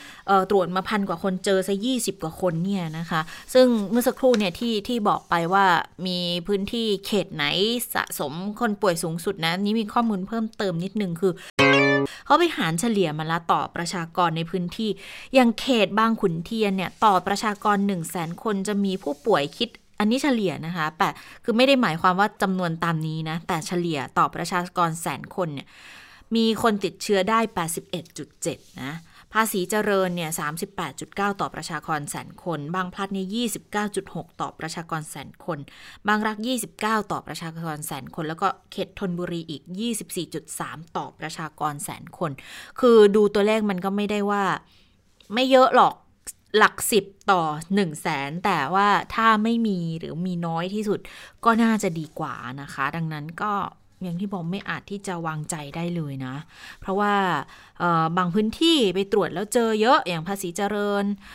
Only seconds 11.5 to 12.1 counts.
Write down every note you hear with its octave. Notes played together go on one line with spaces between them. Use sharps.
C#3 C5
C#5
D5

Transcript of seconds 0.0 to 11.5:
เอ่อตรวจมาพันกว่าคนเจอซะยี่สิบกว่าคนเนี่ยนะคะซึ่งเมื่อสักครู่เนี่ยที่ที่บอกไปว่ามีพื้นที่เขตไหนสะสมคนป่วยสูงสุดนะ นี่มีข้อมูลเพิ่มเติมนิดนึงคือ